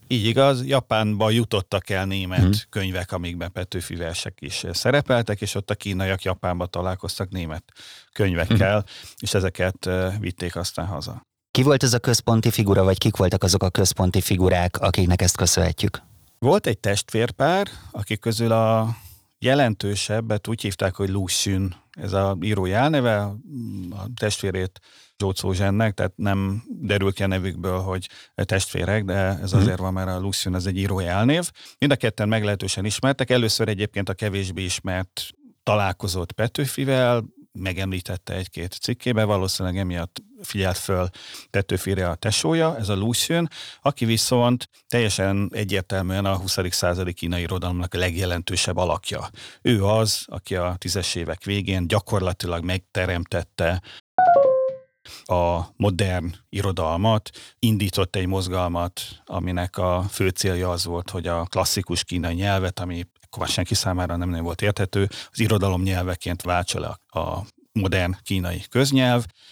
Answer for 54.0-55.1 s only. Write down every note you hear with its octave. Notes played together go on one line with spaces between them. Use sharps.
F#5
F5
C#5
C5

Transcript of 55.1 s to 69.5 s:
a modern irodalmat, indított egy mozgalmat, aminek a fő célja az volt, hogy a klasszikus kínai nyelvet, ami akkor senki számára nem volt érthető, az irodalom nyelveként váltsa le a modern kínai köznyelv,